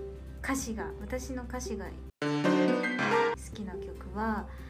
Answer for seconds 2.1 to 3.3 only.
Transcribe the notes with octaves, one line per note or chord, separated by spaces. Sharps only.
D3
F#3 D4 D#4 C5
B3
G6 B6 C7
C#2 G#2
A#4 A5 A#5 D6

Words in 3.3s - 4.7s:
きな曲は